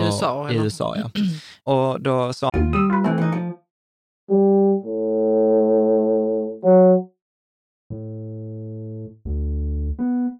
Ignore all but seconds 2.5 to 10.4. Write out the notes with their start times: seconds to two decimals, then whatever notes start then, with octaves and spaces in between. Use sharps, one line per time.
2.54 D#2 F4
2.73 G3 D#6 E6
2.90 F4 B4
3.04 E3 A3 C4
3.18 E3 D#4
3.32 F3
4.29 G3
4.84 A2
6.63 F#3
7.90 A2
9.25 D2
9.99 B3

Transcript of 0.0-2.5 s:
USA, I? USA, ja. Och då sa